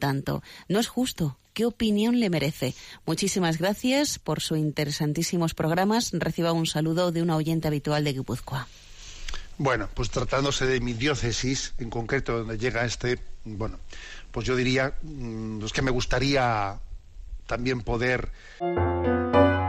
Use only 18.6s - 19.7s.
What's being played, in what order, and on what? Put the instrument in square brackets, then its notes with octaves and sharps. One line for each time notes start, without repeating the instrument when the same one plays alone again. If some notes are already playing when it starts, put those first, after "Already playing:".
Already playing: [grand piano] F3 C#5 F5
F2
B3
F#2 B4 D5